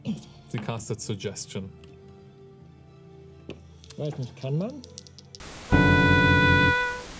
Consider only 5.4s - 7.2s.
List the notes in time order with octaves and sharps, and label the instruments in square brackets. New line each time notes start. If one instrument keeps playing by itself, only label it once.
[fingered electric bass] F1 F#2 D3 [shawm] B4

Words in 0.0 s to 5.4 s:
Sie castet Suggestion. Weiß nicht, kann man?